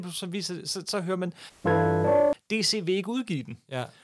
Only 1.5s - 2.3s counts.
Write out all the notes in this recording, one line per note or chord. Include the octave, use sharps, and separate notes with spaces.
G2 E3 F4 A4 B4 G#6
D4 C#5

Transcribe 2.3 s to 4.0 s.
DC vil ikke udgive den. Ja.